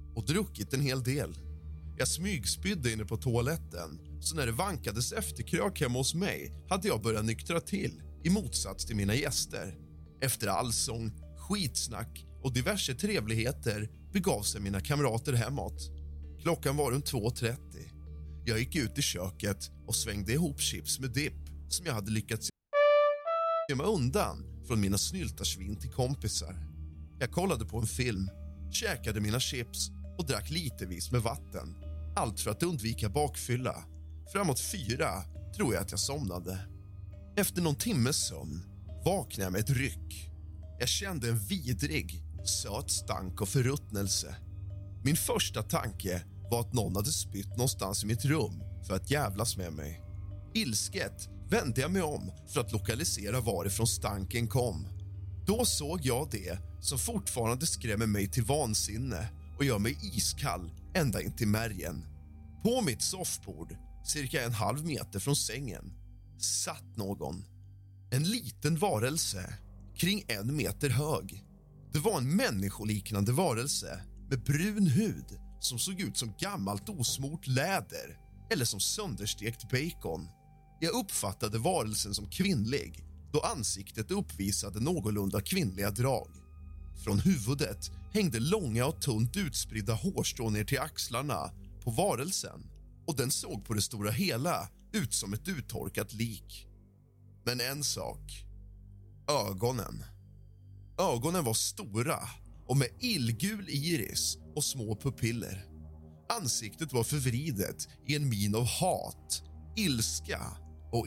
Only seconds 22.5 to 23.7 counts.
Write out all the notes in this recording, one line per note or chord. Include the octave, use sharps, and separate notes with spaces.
D5
E5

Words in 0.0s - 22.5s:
och druckit en hel del. Jag smygspydde inne på toaletten så när det vankades efterkrök hemma hos mig hade jag börjat nyktra till i motsats till mina gäster. Efter allsång, skitsnack och diverse trevligheter begav sig mina kamrater hemåt. Klockan var runt 2.30. Jag gick ut i köket och svängde ihop chips med dipp som jag hade lyckats